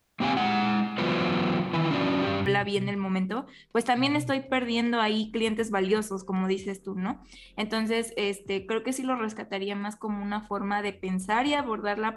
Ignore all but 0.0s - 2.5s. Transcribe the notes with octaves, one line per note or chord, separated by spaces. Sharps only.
A#3 C4 G4 F5 G#5
G#3 F#5
E3 F#3 B3 F4 B4 C5
D#3 E3 E4 B4
C#4 D4 F#4
G2 G4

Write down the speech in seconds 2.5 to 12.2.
la vi en el momento, pues también estoy perdiendo ahí clientes valiosos, como dices tú, ¿no? Entonces, este, creo que sí lo rescataría más como una forma de pensar y abordar la